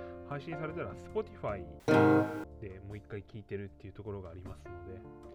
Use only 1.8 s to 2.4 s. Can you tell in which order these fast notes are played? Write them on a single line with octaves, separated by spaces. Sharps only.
D#3 C3 G#2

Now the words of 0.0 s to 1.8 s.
配信されたら Spotify